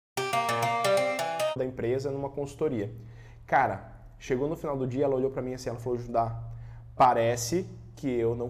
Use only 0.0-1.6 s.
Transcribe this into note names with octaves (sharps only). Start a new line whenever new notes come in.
G4
A#3
A#2
A#3
G3
C4
E3
D#4